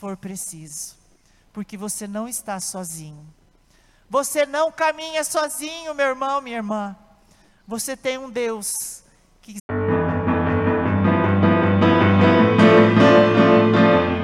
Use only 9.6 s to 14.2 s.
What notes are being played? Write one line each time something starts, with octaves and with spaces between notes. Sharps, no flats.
G1
F2 E3
G1
F2 E3
G1
F2 E3
G2
F3 B3 E4
G2
F3 B3 E4
G2
F3 B3 E4
G2
F3 B3 E4
A2
F3 A3 D4 F4
A2
F3 A3 D4 F4
A2
F3 A3 D4 F4
A2
F3 A3 D4 F4
F2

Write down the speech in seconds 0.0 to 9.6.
for preciso, porque você não está sozinho. Você não caminha sozinho, meu irmão, minha irmã. Você tem um Deus que